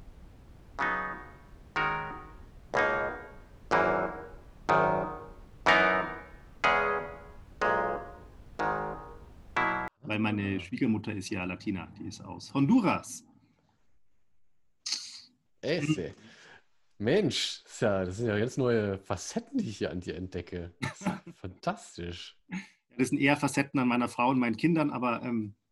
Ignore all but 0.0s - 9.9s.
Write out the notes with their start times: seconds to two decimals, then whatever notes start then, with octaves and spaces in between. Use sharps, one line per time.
0.79 C#3 F#3 B3 D#4
1.76 D#3 G#3 C#4 F#4 A#4
2.74 C#2 B2 A#3 D#4
3.71 G#1 F#2 E3 A#3
4.69 G#1 F#2 D#3
5.66 F#2 E3 B3 D#4 A#4
6.64 E2 C#3 G#3 C#4 G#4
7.61 B1 A#2 G#3
8.59 G#1 G#2 D#3 G#3
9.56 B2 F#3 A#3 E4